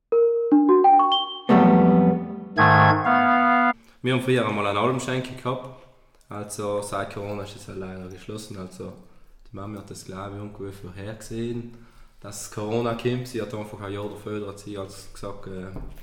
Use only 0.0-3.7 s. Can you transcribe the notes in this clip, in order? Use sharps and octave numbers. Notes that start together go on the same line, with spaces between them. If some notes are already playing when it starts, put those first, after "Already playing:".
A#4
D4
F#4
G5
C#6
G7
F2 F#3 G3 A3 B3
G#2 D#3 A3 G#6
B3 F5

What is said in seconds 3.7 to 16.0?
Wir haben früher einmal eine Almschenke gehabt. Also seit Corona ist es ja leider geschlossen. Also die Mama hat das glaube ich ungefähr vorhergesehen, dass Corona kommt. Sie hat einfach ein Jahr dafür hat sie als gesagt, äh,